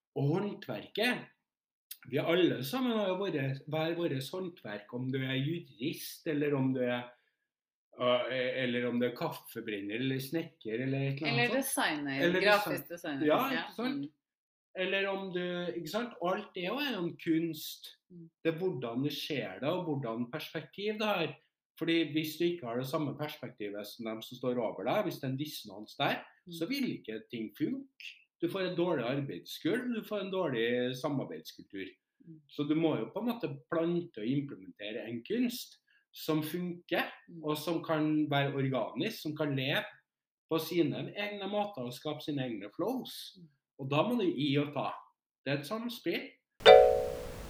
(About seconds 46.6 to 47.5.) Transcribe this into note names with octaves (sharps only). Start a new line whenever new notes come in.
A4 B4 C#5 D#5 F#5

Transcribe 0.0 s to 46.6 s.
Og håndverket Vi alle sammen har jo våre- hver vårt håndverk, om du er jurist, eller om du er øh, eller om det er kaffebrenner eller snekker eller et eller Eller annet Eller designer. Eller grafisk designer. Ja, ikke sant? Eller om du Ikke sant? Alt det er jo en kunst. Mm. Det er hvordan du ser det, og hvordan perspektiv det har. Fordi hvis du ikke har det samme perspektivet som dem som står over deg, hvis det er en dissonans der, Mm. så vil ikke ting funke. Du får en dårlig arbeidskultur, du får en dårlig samarbeidskultur. Mm. Så du må jo på en måte plante og implementere en kunst som funker, og som kan være organisk, som kan leve på sine egne måter og skape sine egne flows. Og da må du gi og ta. Det er et samspill.